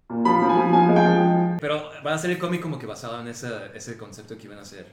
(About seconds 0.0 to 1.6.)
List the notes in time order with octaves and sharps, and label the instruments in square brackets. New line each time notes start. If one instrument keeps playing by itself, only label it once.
[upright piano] A#2
F3 B5
F3
G#5
F3
F3 G#5
G#3
G5
F3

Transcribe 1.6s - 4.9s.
Pero va a ser el cómic como que basado en ese, ese concepto que iban a hacer.